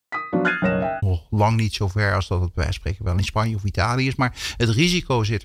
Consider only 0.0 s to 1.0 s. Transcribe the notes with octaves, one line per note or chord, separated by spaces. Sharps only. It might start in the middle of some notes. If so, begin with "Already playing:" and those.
D#6 B6
F3 F#3 B3 D4 F4 F#4
F6 F#6 G#6 A6 C7 D#7
F#1 B1 C#5 A#6 E7
E5 G5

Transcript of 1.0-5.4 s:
nog lang niet zo ver als dat het bij spreken wel in Spanje of Italië is. Maar het risico zit